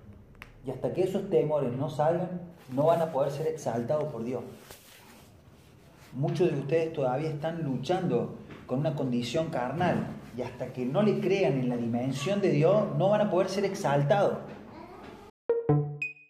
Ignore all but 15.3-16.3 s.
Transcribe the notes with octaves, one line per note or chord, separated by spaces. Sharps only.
A#4
D3
D#7